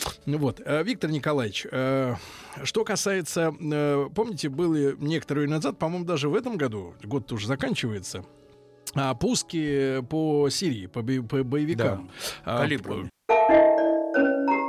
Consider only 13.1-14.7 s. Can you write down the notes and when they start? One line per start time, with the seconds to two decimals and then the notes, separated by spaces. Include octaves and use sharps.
13.29 A4 A#4 E5 F5 A5 D6
13.49 D4 E4 G4 D#5 E5
13.78 D5
14.14 C#4 B4 C#5
14.48 G4 A#5